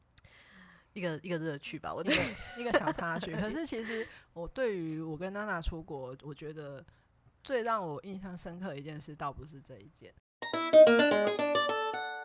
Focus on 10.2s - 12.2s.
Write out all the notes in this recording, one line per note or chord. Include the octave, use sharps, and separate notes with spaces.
A#5
E4
D#4
A#3
D4
G#3
G#4
D4
D5
A4
F#5